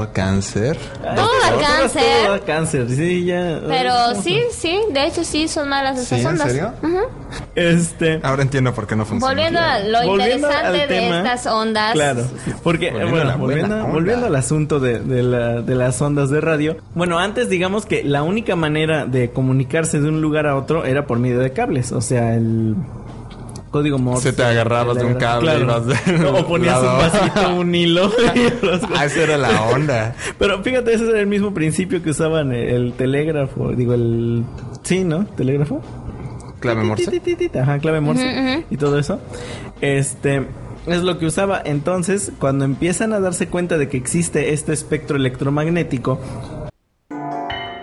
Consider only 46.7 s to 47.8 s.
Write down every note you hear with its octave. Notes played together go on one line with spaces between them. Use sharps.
D3 F3 G#3 B3 B4
G3 F#4 G4 A4 C#5
F5 A#6 C7 F#7
F#2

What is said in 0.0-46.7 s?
dar cáncer? Todo da Todo cáncer. da cáncer, sí, ya. Pero ¿cómo sí, sí, de hecho sí son malas esas ¿Sí? ¿En ondas. serio? Ujú. Este. Ahora entiendo por qué no funciona. Volviendo a lo Volviendo interesante al de tema, estas ondas. Claro, porque Volviendo a bueno, buena volviendo, volviendo al asunto de, de la- de las ondas de radio. Bueno, antes digamos que la única manera de comunicarse de un lugar a otro era por medio de cables, o sea, el código Morse. Se te agarrabas de un cable y ibas del o ponías un vasito, un hilo. Ah, esa era la onda. Pero fíjate, ese era el mismo principio que usaban el telégrafo, digo el sí, ¿no? Telégrafo. Clave morse. Ajá, clave morse y todo eso. Este es lo que usaba. Entonces, cuando empiezan a darse cuenta de que existe este espectro electromagnético,